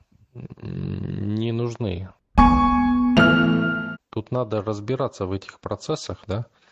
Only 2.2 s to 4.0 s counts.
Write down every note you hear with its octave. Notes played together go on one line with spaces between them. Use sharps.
B3 G#5 C#6
E3 A3 F6 F7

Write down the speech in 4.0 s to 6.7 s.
Тут надо разбираться в этих процессах, да,